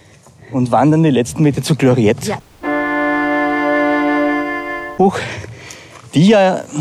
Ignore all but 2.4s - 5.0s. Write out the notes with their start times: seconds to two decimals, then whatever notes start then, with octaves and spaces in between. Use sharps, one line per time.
2.63 D3 D4 F4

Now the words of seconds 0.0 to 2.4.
Und wandern die letzten Meter zur Gloriette Ja.